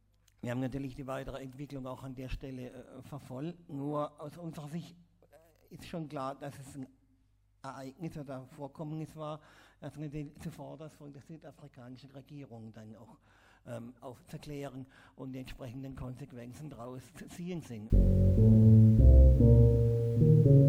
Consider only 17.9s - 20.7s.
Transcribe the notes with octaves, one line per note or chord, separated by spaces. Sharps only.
F#1
A2
C2
A#2
D#3
C#3